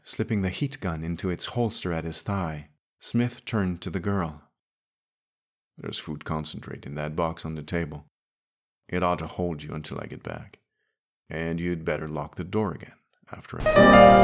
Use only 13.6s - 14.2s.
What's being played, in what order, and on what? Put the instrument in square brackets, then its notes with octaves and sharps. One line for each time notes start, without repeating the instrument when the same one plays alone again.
[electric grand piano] D#5
A#2 G3 C4 D5
F5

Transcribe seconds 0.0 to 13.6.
slipping the heat gun into its holster at his thigh, Smith turned to the girl. There's food concentrate in that box on the table. It ought to hold you until I get back. And you'd better lock the door again after